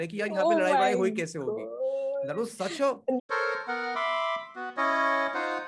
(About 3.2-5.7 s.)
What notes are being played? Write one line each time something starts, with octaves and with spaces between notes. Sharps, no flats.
A4 A#4 C5 C#5
B3 A#4 F#5
E5 B5 C6 D6
B3 F#4
C#4 E4 C#5 D#5
D#4 F4 C5 F#5